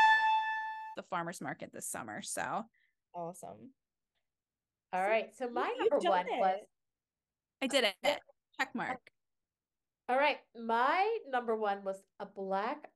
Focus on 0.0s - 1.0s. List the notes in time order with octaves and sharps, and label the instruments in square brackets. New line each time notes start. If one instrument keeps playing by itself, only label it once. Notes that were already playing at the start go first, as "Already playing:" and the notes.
Already playing: [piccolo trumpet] A5